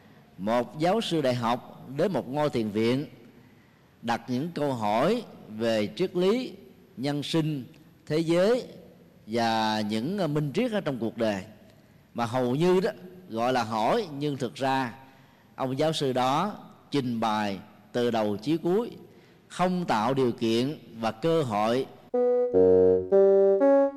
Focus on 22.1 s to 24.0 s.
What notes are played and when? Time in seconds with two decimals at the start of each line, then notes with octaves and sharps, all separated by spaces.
22.14 B3
22.54 F#2
23.12 G3
23.60 C#4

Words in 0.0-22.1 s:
một giáo sư đại học đến một ngôi thiền viện đặt những câu hỏi về triết lý nhân sinh, thế giới và những minh triết ở trong cuộc đời mà hầu như đó, gọi là hỏi, nhưng thực ra, ông giáo sư đó trình bày từ đầu chí cuối, không tạo điều kiện và cơ hội